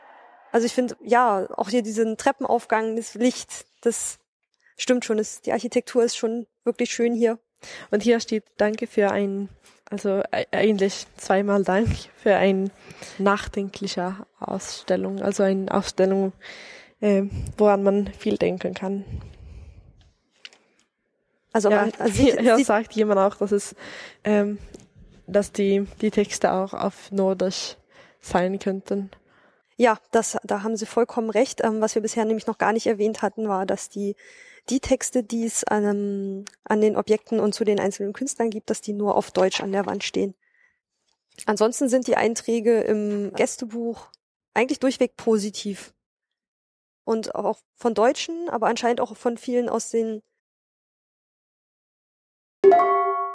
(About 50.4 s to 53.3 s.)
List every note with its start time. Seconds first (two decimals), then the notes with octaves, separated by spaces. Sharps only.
52.64 G4
52.72 F5
52.79 C#6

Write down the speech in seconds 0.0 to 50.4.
Also ich finde, ja, auch hier diesen Treppenaufgang, das Licht, das stimmt schon. Das, die Architektur ist schon wirklich schön hier. Und hier steht Danke für ein, also e- eigentlich zweimal Dank für ein nachdenklicher Ausstellung, also eine Ausstellung, äh, woran man viel denken kann. Also, ja, man, also hier sieht, sagt jemand auch, dass es, ähm, dass die die Texte auch auf Nordisch sein könnten. Ja, das, da haben Sie vollkommen recht. Ähm, was wir bisher nämlich noch gar nicht erwähnt hatten, war, dass die die Texte, die es an, an den Objekten und zu den einzelnen Künstlern gibt, dass die nur auf Deutsch an der Wand stehen. Ansonsten sind die Einträge im Gästebuch eigentlich durchweg positiv. Und auch von Deutschen, aber anscheinend auch von vielen aus den